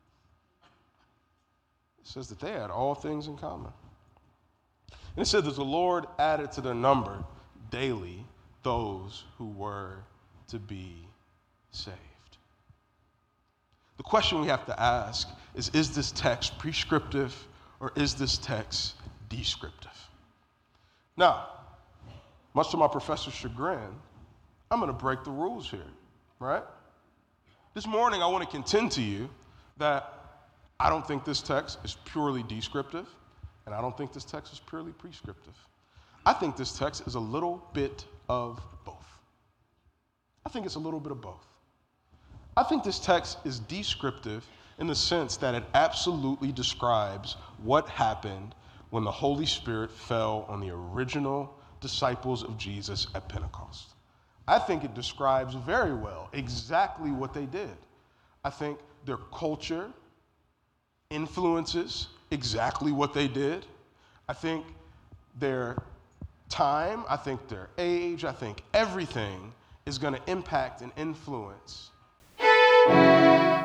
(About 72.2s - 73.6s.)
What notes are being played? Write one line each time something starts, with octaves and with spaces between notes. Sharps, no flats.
A4 B4
F#2 C#3 E3 E4 F#4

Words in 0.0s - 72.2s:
It says that they had all things in common. And it says that the Lord added to their number daily those who were to be saved. The question we have to ask is Is this text prescriptive or is this text descriptive? Now, much to my professor's chagrin, I'm going to break the rules here, right? This morning, I want to contend to you that I don't think this text is purely descriptive, and I don't think this text is purely prescriptive. I think this text is a little bit of both. I think it's a little bit of both. I think this text is descriptive in the sense that it absolutely describes what happened when the Holy Spirit fell on the original disciples of Jesus at Pentecost. I think it describes very well exactly what they did. I think their culture, influences exactly what they did. I think their time, I think their age, I think everything is going to impact and influence